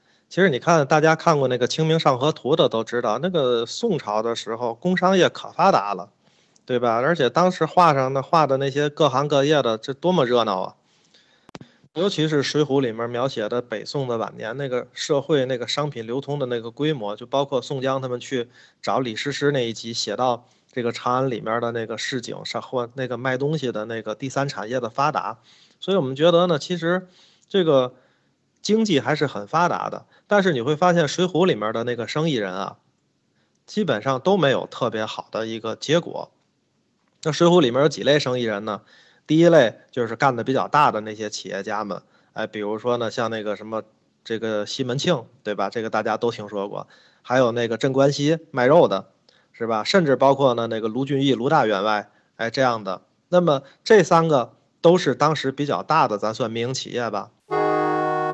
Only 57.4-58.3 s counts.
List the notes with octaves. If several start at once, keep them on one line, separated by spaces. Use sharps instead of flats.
D#3 D#4 F#4 G#4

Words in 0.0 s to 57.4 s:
其实你看，大家看过那个《清明上河图》的都知道，那个宋朝的时候，工商业可发达了，对吧？而且当时画上的画的那些各行各业的，这多么热闹啊！尤其是《水浒》里面描写的北宋的晚年那个社会那个商品流通的那个规模，就包括宋江他们去找李师师那一集写到这个长安里面的那个市井上或那个卖东西的那个第三产业的发达，所以我们觉得呢，其实这个经济还是很发达的。但是你会发现，《水浒》里面的那个生意人啊，基本上都没有特别好的一个结果。那《水浒》里面有几类生意人呢？第一类就是干的比较大的那些企业家们，哎，比如说呢，像那个什么这个西门庆，对吧？这个大家都听说过。还有那个镇关西卖肉的，是吧？甚至包括呢那个卢俊义、卢大员外，哎，这样的。那么这三个都是当时比较大的，咱算民营企业吧。